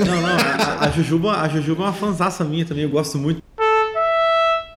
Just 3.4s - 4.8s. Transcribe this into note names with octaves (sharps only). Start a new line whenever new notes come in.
A4
E5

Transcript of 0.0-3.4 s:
Não, não, a, a Jujuba, a Jujuba é uma fanzaça minha também, eu gosto muito